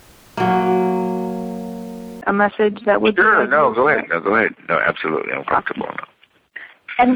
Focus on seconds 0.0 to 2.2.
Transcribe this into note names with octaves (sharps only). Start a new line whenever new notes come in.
F#3 A#3